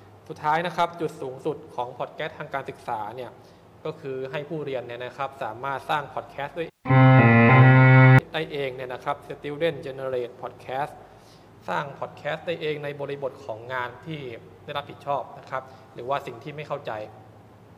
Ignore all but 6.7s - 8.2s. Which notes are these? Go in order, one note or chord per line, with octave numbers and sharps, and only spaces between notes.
C3
A#2
C3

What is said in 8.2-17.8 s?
ได้เองเนี่ยนะครับ student generate podcast สร้างพอดแคสต์ได้เองในบริบทของงานที่ได้รับผิดชอบนะครับหรือว่าสิ่งที่ไม่เข้าใจ